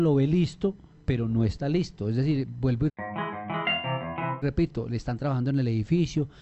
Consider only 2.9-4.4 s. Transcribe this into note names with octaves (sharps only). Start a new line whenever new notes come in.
G#2
E3 G#3
G#2
E3 G#3
E2 F5
C3 E3
E2
C3 E3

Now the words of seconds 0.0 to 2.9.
lo ve listo, pero no está listo. Es decir, vuelvo y